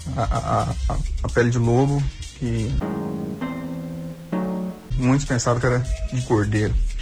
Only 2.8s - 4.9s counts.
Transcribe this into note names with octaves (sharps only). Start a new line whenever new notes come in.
F#2 A2 D#3 G#3
E2 C4 C5
F#3 A3 D#4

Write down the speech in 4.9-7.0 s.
muitos pensavam que era de cordeiro.